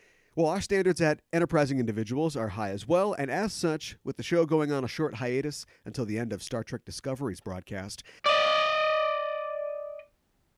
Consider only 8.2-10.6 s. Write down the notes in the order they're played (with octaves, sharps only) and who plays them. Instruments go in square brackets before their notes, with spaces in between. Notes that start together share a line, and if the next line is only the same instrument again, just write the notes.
[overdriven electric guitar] D5 D#5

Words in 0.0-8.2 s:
Well, our standards at Enterprising Individuals are high as well, and as such, with the show going on a short hiatus until the end of Star Trek Discovery's broadcast,